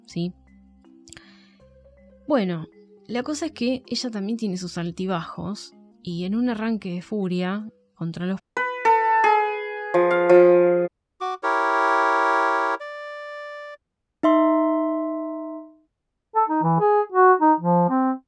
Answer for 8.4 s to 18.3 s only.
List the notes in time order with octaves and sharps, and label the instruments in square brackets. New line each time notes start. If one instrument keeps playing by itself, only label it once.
[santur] B4
A4
G#4
F3
F5
F3
[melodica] F#4 D6
E4 G4 A#4 C#5
D5
[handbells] D#4 E5 C6
[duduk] A4
D#4
E3
G#4
F#4
D#4
F3
C4